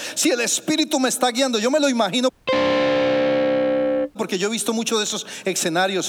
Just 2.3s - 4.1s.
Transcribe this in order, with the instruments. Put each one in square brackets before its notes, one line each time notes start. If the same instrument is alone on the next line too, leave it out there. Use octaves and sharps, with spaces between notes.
[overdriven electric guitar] D4 C5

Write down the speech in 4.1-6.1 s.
porque yo he visto muchos de esos escenarios